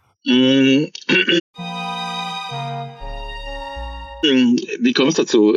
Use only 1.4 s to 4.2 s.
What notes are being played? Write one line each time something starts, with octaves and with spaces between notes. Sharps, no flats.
F3 A#3 G5 B5 D#6
C#3 A#3
D1 C#3 A#5
C#4
A#1